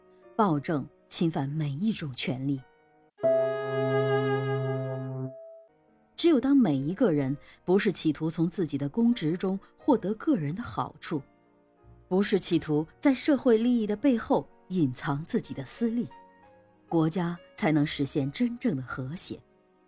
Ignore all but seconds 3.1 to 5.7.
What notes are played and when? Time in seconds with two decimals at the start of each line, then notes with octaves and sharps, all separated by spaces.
3.23 C3 G#4 E5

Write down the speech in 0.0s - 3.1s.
：“暴政侵犯每一种权利，